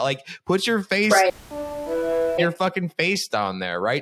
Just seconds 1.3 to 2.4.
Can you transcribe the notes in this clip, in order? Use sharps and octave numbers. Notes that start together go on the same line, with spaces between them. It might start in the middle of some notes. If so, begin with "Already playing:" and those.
D4
E4 B4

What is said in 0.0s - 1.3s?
Like, put your face, Right.